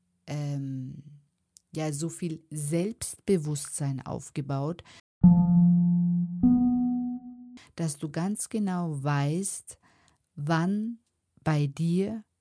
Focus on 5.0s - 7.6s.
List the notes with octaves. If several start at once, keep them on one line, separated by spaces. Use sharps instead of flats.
F3
B3